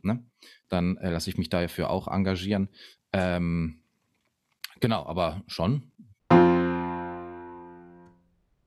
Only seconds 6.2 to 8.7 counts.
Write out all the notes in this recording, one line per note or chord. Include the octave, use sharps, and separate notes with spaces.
F2 C4 F4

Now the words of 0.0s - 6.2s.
Ne? Dann äh, lasse ich mich dafür auch engagieren. Ähm, genau, aber schon